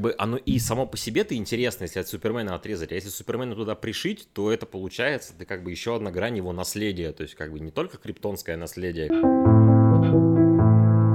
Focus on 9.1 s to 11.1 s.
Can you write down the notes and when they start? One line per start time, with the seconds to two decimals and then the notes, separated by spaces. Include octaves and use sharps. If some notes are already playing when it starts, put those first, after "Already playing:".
Already playing: E4
9.23 C4
9.45 A2
9.68 C4
9.91 E3
10.13 E3
10.36 E4
10.59 A2